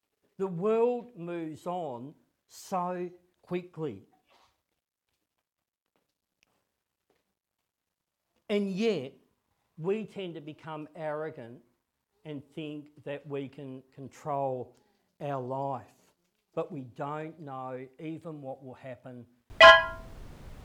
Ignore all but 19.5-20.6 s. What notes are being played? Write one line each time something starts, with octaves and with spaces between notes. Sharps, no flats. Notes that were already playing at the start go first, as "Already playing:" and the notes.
E5 G#5 B5 C6 F6 G#6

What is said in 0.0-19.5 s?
The world moves on so quickly. And yet, we tend to become arrogant and think that we can control our life, but we don't know even what will happen